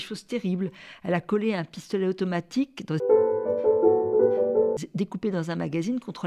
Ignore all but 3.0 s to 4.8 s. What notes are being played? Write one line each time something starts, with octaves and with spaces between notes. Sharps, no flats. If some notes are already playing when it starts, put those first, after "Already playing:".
Already playing: G4 B4
A4 C5
B4 D5
A4 C5
F#4 A4
A4
G4 B4
B4 D5
A4 C5